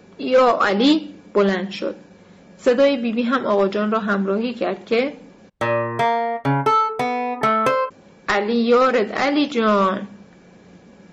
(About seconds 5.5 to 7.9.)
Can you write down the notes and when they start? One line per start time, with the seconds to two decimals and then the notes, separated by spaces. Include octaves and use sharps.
5.61 A#2
5.99 A#3
6.45 C#3
6.66 A4
6.99 B3
7.43 A3
7.66 C5